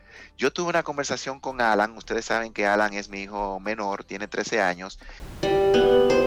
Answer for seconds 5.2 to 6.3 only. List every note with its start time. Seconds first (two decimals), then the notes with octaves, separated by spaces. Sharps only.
5.43 G3
5.74 B3
6.10 C5